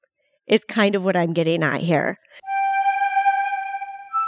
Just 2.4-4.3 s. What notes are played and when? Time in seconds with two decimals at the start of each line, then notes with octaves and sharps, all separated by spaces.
2.44 G5
4.12 E6